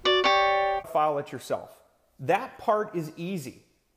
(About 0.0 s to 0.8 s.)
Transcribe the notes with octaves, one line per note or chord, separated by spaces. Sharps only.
F#4 D5
G4 C#5 D5